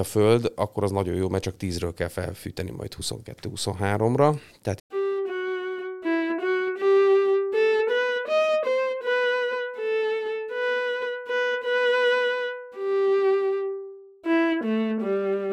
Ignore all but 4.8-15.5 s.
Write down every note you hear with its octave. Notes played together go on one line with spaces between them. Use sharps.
G4
F#4
E4
F#4
G4
A4
B4
D#5
C5
B4
A4
B4
B4
B4
G4
E4
A3
G3